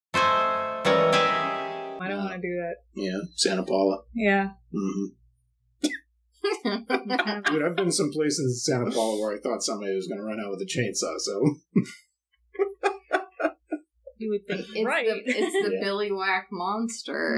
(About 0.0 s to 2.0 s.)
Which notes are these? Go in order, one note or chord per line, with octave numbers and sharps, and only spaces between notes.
A3 C5 D#5 G#5
E3 G3 G#3 C#4 A#4
G4 G#4 D#5 E5 G#5